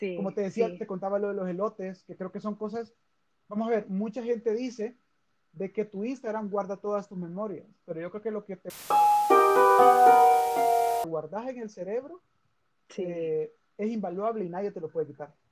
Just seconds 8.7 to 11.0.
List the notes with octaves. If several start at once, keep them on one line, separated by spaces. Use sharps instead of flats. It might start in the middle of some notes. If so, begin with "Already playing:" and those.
G#5 E6
G4 A#4 D#5 G5
B4
B3 F#5
A#4
F5